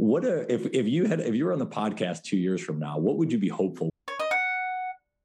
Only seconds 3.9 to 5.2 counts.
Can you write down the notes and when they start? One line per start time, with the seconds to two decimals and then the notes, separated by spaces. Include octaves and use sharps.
4.08 C#5
4.19 D#5
4.31 F#5